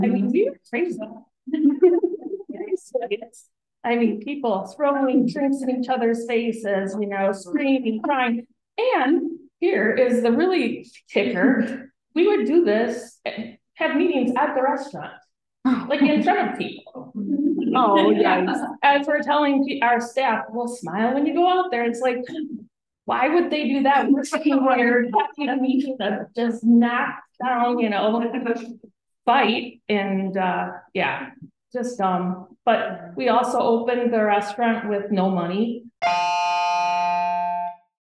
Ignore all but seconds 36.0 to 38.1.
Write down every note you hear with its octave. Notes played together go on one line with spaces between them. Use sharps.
F5 A5